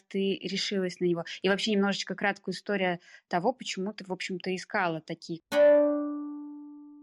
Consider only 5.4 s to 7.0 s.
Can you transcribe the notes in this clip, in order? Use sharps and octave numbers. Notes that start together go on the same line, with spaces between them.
D4 C#5 D#5 G5 B5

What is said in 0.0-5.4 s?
ты решилась на него? И вообще немножечко краткую историю того, почему ты, в общем-то, искала такие